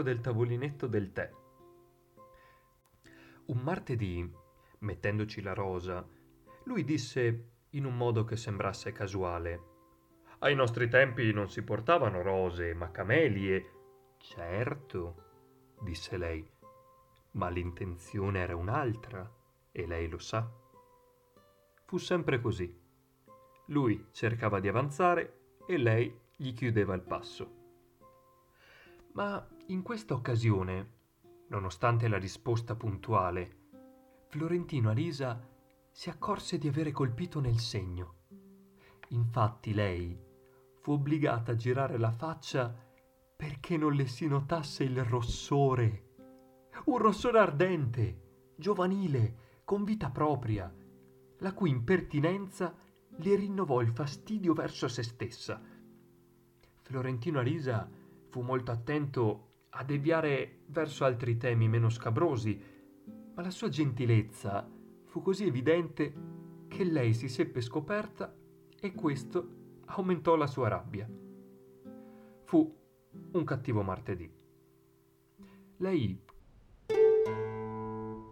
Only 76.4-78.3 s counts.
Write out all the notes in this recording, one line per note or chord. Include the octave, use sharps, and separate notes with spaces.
G4 A4
A2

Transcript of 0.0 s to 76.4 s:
del tavolinetto del tè. Un martedì, mettendoci la rosa, lui disse in un modo che sembrasse casuale. Ai nostri tempi non si portavano rose, ma camelie. Certo, disse lei, ma l'intenzione era un'altra, e lei lo sa. Fu sempre così. Lui cercava di avanzare e lei gli chiudeva il passo. Ma in questa occasione, nonostante la risposta puntuale, Florentino Arisa si accorse di avere colpito nel segno. Infatti lei fu obbligata a girare la faccia perché non le si notasse il rossore. Un rossore ardente, giovanile, con vita propria, la cui impertinenza le rinnovò il fastidio verso se stessa. Florentino Arisa fu molto attento a deviare verso altri temi meno scabrosi, ma la sua gentilezza fu così evidente che lei si seppe scoperta e questo aumentò la sua rabbia. Fu un cattivo martedì. Lei